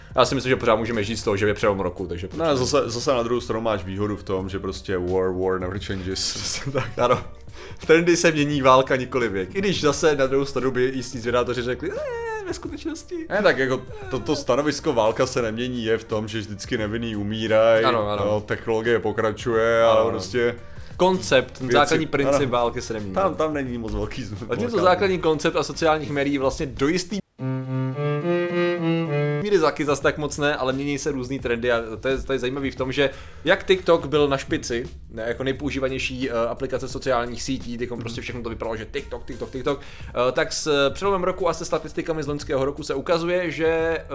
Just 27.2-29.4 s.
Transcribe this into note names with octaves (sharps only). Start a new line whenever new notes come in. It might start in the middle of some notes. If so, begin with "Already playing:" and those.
C3
C3
D3
F3
F3
E3
D3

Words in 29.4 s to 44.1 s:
míry zaky zase tak moc ne, ale mění se různý trendy a to je, to je zajímavý v tom, že jak TikTok byl na špici, ne, jako nejpoužívanější uh, aplikace sociálních sítí, teď prostě všechno to vypadalo, že TikTok, TikTok, TikTok, uh, tak s přelomem roku a se statistikami z loňského roku se ukazuje, že